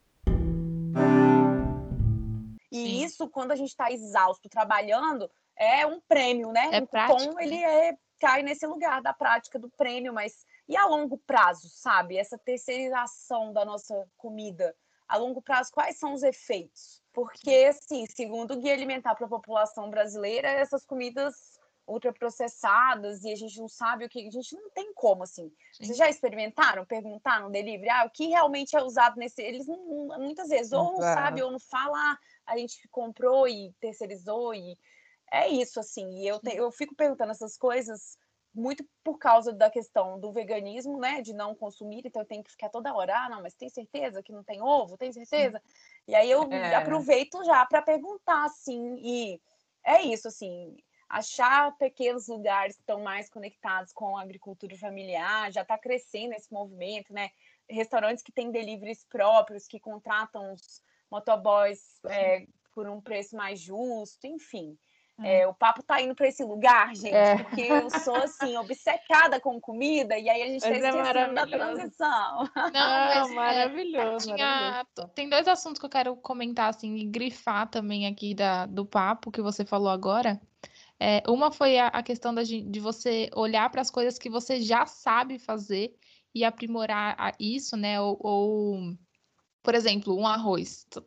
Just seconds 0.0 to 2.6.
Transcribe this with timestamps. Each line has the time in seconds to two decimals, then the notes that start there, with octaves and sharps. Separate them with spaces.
0.27 E3
0.95 C3 G3 D4
1.59 A2
1.65 C3
1.91 C3
1.99 A2